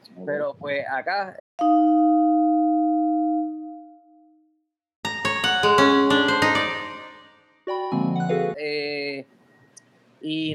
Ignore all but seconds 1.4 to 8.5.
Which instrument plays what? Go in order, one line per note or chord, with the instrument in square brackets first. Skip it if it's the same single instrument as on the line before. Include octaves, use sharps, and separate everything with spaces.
[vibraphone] D#4 F5
[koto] A#5
C#5
F#5
G#3
C#4
D4
C5
D#4
D5
[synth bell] F#4 D5 G5 B5
D3 F3 G#3 A#3 C4 G#5
F#5 F#6
F#4 G#4 A4 B4 F5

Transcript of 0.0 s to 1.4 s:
pero pues acá